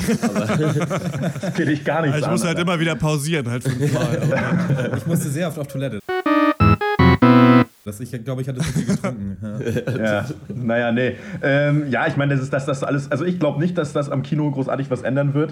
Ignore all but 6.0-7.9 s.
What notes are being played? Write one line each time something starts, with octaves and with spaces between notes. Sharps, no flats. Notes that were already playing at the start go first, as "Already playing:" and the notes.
F#4
D4 D#4
E2 G#2 E6
G#4
F2 C3 F#3 B5 C#6
B2 B3 C4 E4